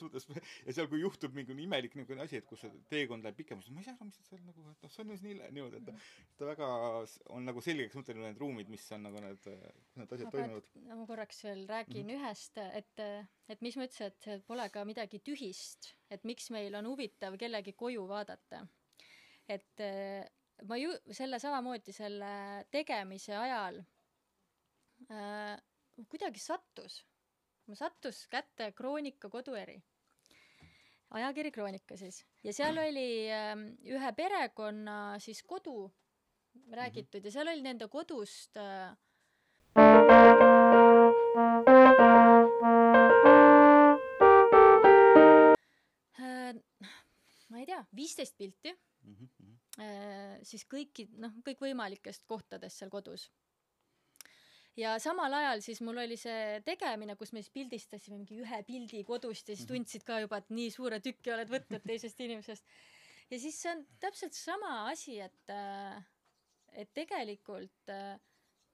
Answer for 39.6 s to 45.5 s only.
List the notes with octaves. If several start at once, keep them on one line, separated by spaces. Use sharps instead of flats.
A3 D4
A#4
A#3 C5
A#4
A#3 C5
A#4
A#3
C4 C5
C5
A#3 A#4
A#4
A#3
C5
A#4
D4 C5
G4 A#4
G4 A4
G4 A#4
D#4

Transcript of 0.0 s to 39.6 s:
mõttes ja seal, kui juhtub mingi imelik niisugune asi, et kus see teekond läheb pikemaks, ma ei saa aru, mis seal nagu, et noh, see on just nii niimoodi, et ta, ta väga on nagu selgeks mõtelnud need ruumid, mis on nagu need, need asjad toimuvad ma korraks veel räägin ühest, et, et mis ma ütlesin, et pole ka midagi tühist, et miks meil on huvitav kellegi koju vaadata. Et äh, ma ju selle samamoodi selle tegemise ajal äh, kuidagi sattus, mul sattus kätte Kroonika kodueri, ajakiri Kroonika siis, ja seal oli äh, ühe perekonna siis kodu räägitud ja seal oli nende kodust äh,